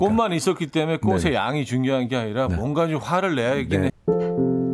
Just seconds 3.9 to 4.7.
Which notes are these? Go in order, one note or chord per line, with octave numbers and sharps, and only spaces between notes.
F3 A4
C3